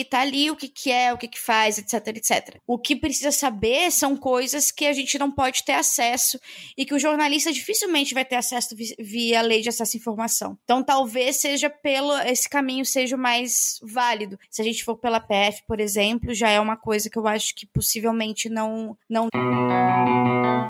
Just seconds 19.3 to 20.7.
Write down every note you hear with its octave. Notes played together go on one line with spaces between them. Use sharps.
B2
B2
F#3
B2
B2
B2
A3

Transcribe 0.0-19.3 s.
tá ali o que que é, o que que faz, etc, etc. O que precisa saber são coisas que a gente não pode ter acesso e que o jornalista dificilmente vai ter acesso via lei de acesso à informação. Então, talvez seja pelo esse caminho seja mais válido. Se a gente for pela PF, por exemplo, já é uma coisa que eu acho que possivelmente não não